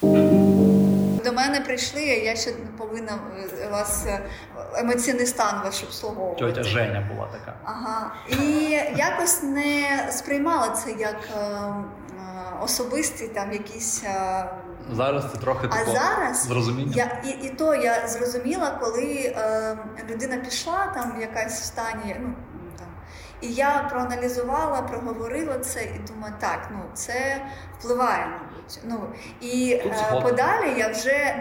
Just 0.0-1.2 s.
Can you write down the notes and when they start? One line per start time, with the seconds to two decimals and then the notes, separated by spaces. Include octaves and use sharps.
0.02 G1 D#4 G4
0.30 G2 G3
0.57 G1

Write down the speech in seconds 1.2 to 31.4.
до мене прийшли, а я ще повинна е, вас е, емоційний стан ваш обслуговувати. Тьотя Женя була така. Ага. І якось не сприймала це як е, особистий там якийсь. е, Зараз ти трохи а зараз з розумінням. я і, і то я зрозуміла, коли е, людина пішла там якась в стані. Ну там, і я проаналізувала, проговорила це і думаю, так, ну це впливає, мабуть. Ну і е, подалі я вже